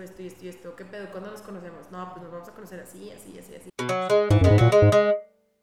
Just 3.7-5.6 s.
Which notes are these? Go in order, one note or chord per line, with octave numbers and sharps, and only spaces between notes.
B2
F#3
G#3
G#2 E3
F#2
G#3 B3
G#2
A#2 F#3 A#3
G#3
G#2
G#3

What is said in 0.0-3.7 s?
esto y esto y esto. ¿Qué pedo? ¿Cuándo nos conocemos? No, pues nos vamos a conocer así, así, así, así.